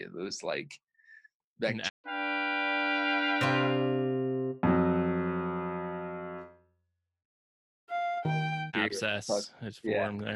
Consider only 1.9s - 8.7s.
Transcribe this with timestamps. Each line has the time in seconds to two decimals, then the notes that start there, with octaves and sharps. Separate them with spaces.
2.07 D4 B4 F5 G5
3.41 C3 F4
4.63 F2 F#3
7.90 F5
8.25 D#3 G5